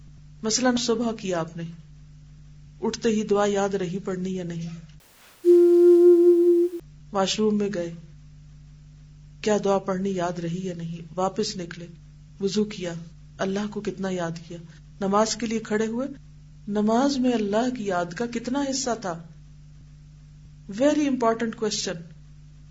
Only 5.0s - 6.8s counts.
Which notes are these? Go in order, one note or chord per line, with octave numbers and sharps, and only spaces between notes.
F4